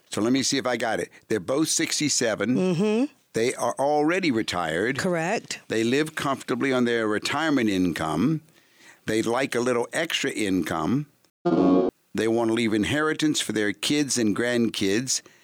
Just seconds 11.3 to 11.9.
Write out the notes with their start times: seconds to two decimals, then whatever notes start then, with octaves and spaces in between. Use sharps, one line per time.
11.45 F3
11.51 E2
11.56 F#2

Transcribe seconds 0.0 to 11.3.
So let me see if I got it. They're both 67. Mm-hmm. They are already retired. Correct? They live comfortably on their retirement income. They'd like a little extra income.